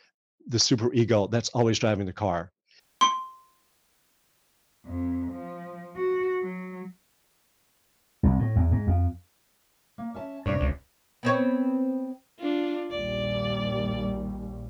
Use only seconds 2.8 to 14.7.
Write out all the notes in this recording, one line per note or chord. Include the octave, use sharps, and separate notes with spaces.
C6
F2
F3
F#4
F#3
C2
A2
E2
G#2
F2
A#3
C#4 E5 A5
G2 C3 D4 C#5
C#2
B3 C4 C#5
D4 F4
A#1 D#2 G3 D5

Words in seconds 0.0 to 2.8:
the superego that's always driving the car,